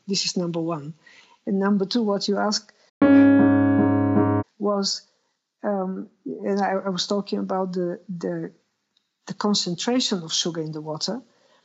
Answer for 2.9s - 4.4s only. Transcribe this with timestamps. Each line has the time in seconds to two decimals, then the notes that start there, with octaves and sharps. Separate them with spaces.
3.02 G#2 C#4
3.39 G#2
3.78 G#2
4.16 G#2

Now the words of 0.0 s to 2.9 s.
This is number one. And number two, what you ask